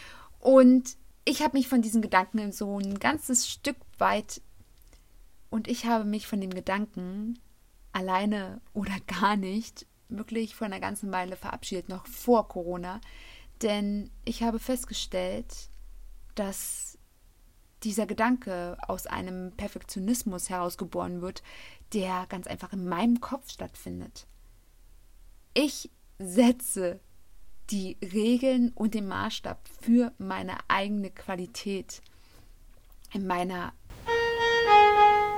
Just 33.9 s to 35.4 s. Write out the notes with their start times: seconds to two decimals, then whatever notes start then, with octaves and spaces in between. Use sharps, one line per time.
34.07 A#4
34.37 A#4
34.67 G#4
34.97 G#4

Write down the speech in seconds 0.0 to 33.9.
Und ich habe mich von diesen Gedanken so ein ganzes Stück weit und ich habe mich von dem Gedanken, alleine oder gar nicht, wirklich vor einer ganzen Weile verabschiedet, noch vor Corona. Denn ich habe festgestellt, dass dieser Gedanke aus einem Perfektionismus herausgeboren wird, der ganz einfach in meinem Kopf stattfindet. Ich setze die Regeln und den Maßstab für meine eigene Qualität in meiner